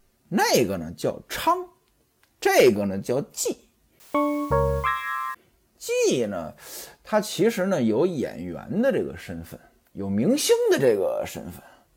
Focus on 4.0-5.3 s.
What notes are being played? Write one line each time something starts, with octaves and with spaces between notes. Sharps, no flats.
D4 C#6
C#2 A#4 C#5
C6 D6 E6 G#6 A#6